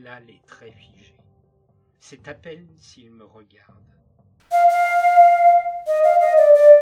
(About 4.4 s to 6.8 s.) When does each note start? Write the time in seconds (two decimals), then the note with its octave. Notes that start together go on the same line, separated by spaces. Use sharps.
4.52 F5
4.69 F5
5.87 D#5
6.04 F5
6.21 D#5
6.37 D5
6.55 D5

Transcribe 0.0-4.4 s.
a les traits figés. C'est à peine s'il me regarde.